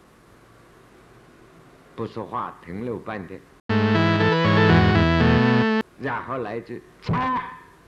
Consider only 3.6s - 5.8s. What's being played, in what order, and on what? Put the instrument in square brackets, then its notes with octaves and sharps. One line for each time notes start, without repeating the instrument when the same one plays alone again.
[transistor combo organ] G#2 A3
E3 E4
E3 A4
B4
G#2 C#5
A4
E2 F#4
E2 E4
B2 A3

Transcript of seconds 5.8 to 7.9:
然后来句“拆”，